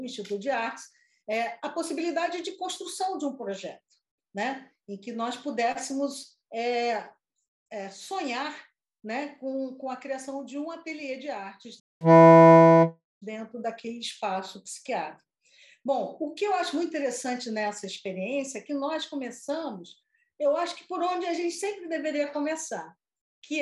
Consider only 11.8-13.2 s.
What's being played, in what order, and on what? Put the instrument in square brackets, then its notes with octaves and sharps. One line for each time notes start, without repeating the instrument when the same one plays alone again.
[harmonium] E3